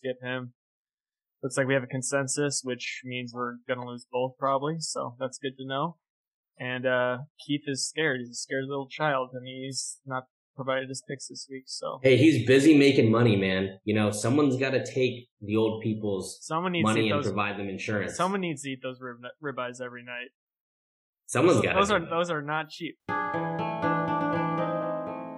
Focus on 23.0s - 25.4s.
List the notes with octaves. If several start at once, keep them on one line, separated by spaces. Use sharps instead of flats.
D4 G#4
E3
A3
E3 D4
D4
D4
E3 D4
C4 D#4
E3
A3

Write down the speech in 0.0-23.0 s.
skip him. Looks like we have a consensus, which means we're gonna lose both probably, so that's good to know. And uh Keith is scared. He's a scared little child, and he's not provided his picks this week. So Hey, he's busy making money, man. You know, someone's got to take the old people's someone needs to money eat and those. provide them insurance. Someone needs to eat those rib, ribeyes every night. Someone's got those to. are those are not cheap.